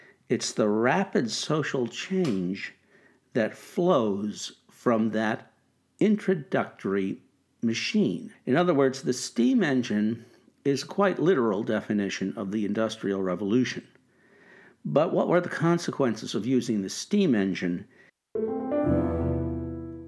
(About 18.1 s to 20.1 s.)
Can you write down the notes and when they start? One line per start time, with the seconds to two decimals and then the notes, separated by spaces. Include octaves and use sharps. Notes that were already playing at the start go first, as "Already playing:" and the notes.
18.35 A3
18.48 C4
18.60 C4
18.72 D4
18.84 E2 C3 F3 B3 E4